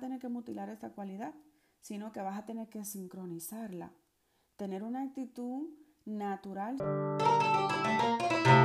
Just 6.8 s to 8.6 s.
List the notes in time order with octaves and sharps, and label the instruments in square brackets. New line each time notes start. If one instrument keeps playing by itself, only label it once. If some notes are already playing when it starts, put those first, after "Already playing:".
Already playing: [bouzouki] D3 G3
A4
A#4
A4
G4
E4
A3
A#3
F4
E4
C3 F3 A3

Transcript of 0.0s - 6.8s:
tener que mutilar esta cualidad, sino que vas a tener que sincronizarla. Tener una actitud natural